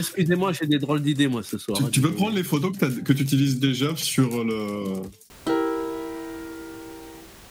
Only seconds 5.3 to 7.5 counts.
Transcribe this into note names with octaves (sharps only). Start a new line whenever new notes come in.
E4 G4 A#4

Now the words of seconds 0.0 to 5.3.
Excusez-moi, j'ai des drôles d'idées, moi, ce soir. Tu, tu peux prendre les photos que tu utilises déjà sur le.